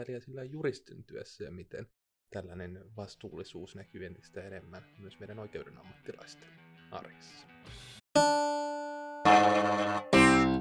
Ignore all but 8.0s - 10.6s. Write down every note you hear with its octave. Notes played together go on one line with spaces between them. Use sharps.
D4
G2
C2 C4 G4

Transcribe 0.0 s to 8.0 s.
väliä sillä on juristin työssä ja miten tällainen vastuullisuus näkyy entistä enemmän myös meidän oikeuden ammattilaisten arjessa.